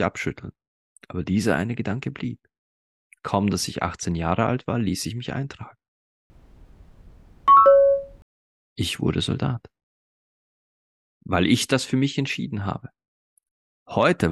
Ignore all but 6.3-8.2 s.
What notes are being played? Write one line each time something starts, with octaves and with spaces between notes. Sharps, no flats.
C#6
E6
C#5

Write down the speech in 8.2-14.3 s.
Ich wurde Soldat. Weil ich das für mich entschieden habe. Heute